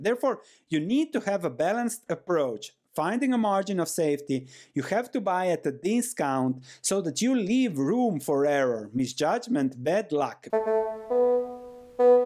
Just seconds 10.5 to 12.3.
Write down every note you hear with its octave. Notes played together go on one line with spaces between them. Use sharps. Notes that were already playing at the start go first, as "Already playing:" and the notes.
A3
A3
B3
B3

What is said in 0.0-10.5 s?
Therefore, you need to have a balanced approach finding a margin of safety, you have to buy at a discount so that you leave room for error, misjudgment, bad luck,